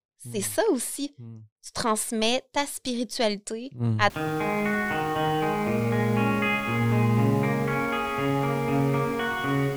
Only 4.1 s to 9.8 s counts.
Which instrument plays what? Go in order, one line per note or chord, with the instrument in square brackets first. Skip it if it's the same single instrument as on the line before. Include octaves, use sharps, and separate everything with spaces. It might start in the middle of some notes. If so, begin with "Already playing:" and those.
[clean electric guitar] D#3
G#3
F#4
D#3
D#3
G#3
A#2
G#3
C#4
G#4
A#2
G#3
C#3
A#3
C#4
G#4
C#3
A#3
C#3
A#3
F#4
C#3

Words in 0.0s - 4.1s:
c'est Mm. ça aussi. Hmm. Tu transmets ta spiritualité Hmm. à